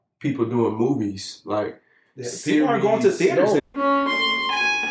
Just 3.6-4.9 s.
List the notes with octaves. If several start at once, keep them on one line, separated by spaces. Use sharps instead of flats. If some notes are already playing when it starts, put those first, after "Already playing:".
C#4
C6
G#5